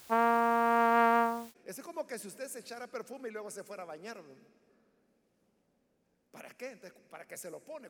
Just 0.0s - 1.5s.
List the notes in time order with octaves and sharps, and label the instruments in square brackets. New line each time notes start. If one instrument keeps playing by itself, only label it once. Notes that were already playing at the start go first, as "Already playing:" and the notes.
[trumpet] A#3